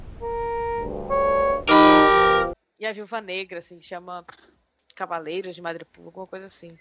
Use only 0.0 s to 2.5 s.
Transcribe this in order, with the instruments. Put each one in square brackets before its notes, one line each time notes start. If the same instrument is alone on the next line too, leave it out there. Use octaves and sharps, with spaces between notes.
[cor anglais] A#4
[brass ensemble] D2 G2
[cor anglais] C#5
[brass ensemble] F3 D#4 [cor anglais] G4 [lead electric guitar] A#4 B5
[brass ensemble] B2 F3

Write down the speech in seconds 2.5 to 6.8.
e a Viúva Negra, assim, chama Cavaleiros de Madripoor, alguma coisa assim.